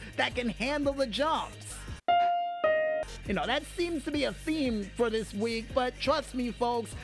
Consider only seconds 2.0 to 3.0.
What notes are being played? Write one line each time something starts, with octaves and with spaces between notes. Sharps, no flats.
F5
D#5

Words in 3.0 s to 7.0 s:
You know, that seems to be a theme for this week, but trust me, folks,